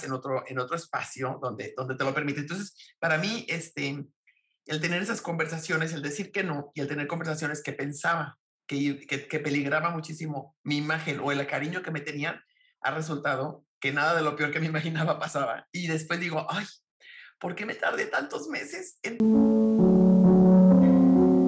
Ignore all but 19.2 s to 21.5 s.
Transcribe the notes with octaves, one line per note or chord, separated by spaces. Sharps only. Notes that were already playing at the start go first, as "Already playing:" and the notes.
Already playing: A3
C#4
F#3
F#3
C4
F#4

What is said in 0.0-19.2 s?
en otro, en otro espacio donde, donde te lo permite. Entonces, para mí, este, el tener esas conversaciones, el decir que no y el tener conversaciones que pensaba que, que, que peligraba muchísimo mi imagen o el cariño que me tenían, ha resultado que nada de lo peor que me imaginaba pasaba. Y después digo, ay, ¿por qué me tardé tantos meses en